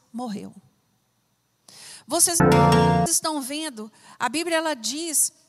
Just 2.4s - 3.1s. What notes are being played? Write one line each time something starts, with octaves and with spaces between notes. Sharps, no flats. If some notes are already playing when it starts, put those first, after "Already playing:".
Already playing: F2 D3 F3
A#3
A#3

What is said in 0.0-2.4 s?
morreu. Vocês